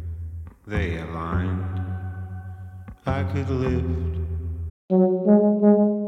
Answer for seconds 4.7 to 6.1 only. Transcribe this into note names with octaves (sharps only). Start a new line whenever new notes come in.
F#3
G#3
G#3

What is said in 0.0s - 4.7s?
they aligned, I could lift